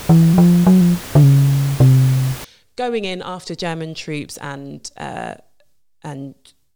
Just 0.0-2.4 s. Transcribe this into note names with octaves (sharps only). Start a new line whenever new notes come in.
E3
F#3
F3
F#3
F3
D3
C#3
C3